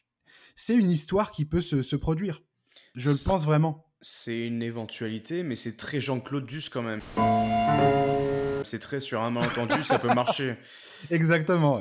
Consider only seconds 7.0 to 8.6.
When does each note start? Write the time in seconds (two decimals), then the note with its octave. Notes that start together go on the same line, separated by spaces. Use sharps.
7.17 A2 F5
7.49 F5
7.67 D3
7.78 C#3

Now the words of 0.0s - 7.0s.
c'est une histoire qui peut se, se produire. Je le pense vraiment c'est une éventualité, mais c'est très Jean-Claude Duss quand même.